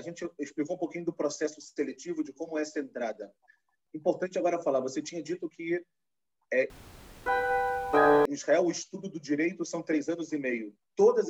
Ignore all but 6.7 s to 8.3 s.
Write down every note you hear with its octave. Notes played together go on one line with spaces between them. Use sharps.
B4 G5
D3 D#5 G5 G#5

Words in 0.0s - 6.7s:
gente explicou um pouquinho do processo seletivo de como é essa entrada. Importante agora falar, você tinha dito que é,